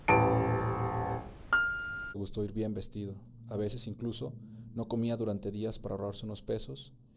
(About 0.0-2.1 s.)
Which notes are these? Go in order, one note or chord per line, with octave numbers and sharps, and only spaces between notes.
D#1 A1 B4 A5 D7
F6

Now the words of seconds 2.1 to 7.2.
gustó ir bien vestido, a veces incluso no comía durante días para ahorrarse unos pesos